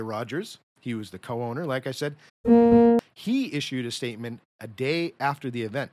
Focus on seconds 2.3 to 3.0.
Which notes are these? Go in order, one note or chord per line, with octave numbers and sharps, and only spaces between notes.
A#3